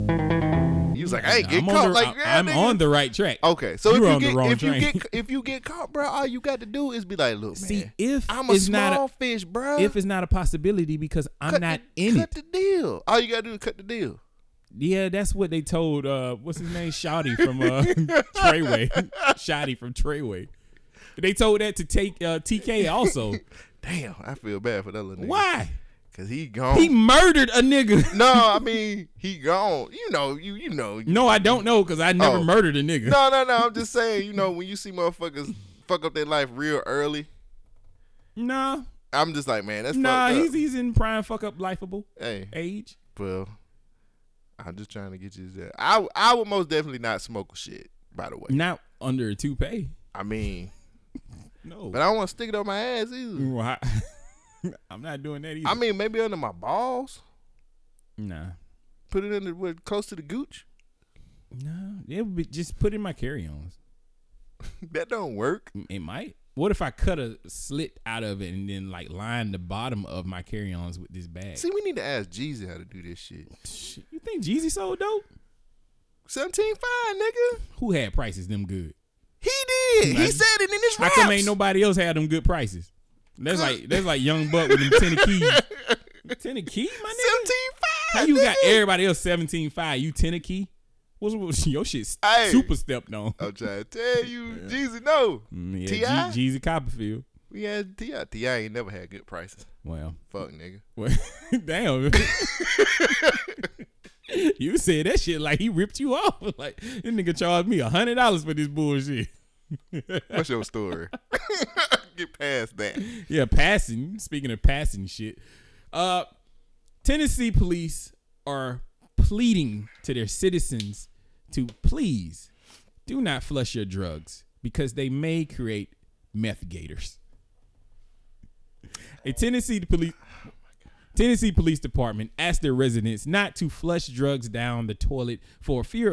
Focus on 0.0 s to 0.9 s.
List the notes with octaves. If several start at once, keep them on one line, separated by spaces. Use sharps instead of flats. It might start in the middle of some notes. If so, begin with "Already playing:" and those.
Already playing: G#1 G#2
E3
D#3
E3
D#3
F1 E2 C3 E3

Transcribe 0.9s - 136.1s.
You was like, "Hey, ain't I'm caught. the- like, yeah, I'm nigga. on the right track. Okay, so You if you get if you get if you get caught, bro, all you got to do is be like, look, man, See, if I'm a it's not small a- fish, bro. If it's not a possibility because I'm cut not the, in cut it. the deal. All you gotta do is cut the deal. Yeah, that's what they told. Uh, what's his name? Shotti from uh, Treyway. Shotti from Treyway. They told that to take uh, TK also. Damn, I feel bad for that little nigga. Why? Cause he gone. He murdered a nigga. no, I mean he gone. You know, you you know. No, I don't know because I never Oh. murdered a nigga. No, no, no. I'm just saying. You know, when you see motherfuckers fuck up their life real early, Nah, I'm just like, man, that's nah, fucked up. he's he's in prime fuck up lifeable hey, age. well, I'm just trying to get you there. I I would most definitely not smoke shit. By the way, Not under a toupee. I mean, No, but I don't want to stick it on my ass either. Well, I- I'm not doing that either. I mean, maybe under my balls. nah, Put it under what, close to the gooch. no, it would be just put in my carry-ons. that don't work. It might. What if I cut a slit out of it and then like line the bottom of my carry-ons with this bag? See, we need to ask Jeezy how to do this shit. You think Jeezy so dope? Seventeen five, nigga. Who had prices them good? He did. He said it in his How come ain't nobody else had them good prices? That's like that's like Young Buck with them ten keys. Ten key, my nigga. Seventeen five. How you got everybody else seventeen five? You ten key? What's, what's your shit? Hey. Super stepped on. I'm trying to tell you, Jeezy, no. Mm, T.I., yeah, G- Jeezy Copperfield. we had Ti. T.I. ain't never had good prices. Well, Fuck, nigga. well damn. you said that shit like he ripped you off. Like this nigga charged me a hundred dollars for this bullshit. What's your story? Get past that. yeah, passing. Speaking of passing shit, uh, Tennessee police are pleading to their citizens to please do not flush your drugs because they may create meth gators. A Tennessee police. Tennessee Police Department asked their residents not to flush drugs down the toilet for fear